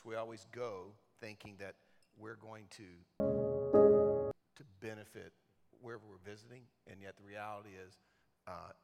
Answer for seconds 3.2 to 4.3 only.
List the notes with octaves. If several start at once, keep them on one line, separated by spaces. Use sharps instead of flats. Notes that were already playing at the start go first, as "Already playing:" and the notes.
Already playing: G#3 C#4 G#4 D#5
G#3 C#4 G#4 D#5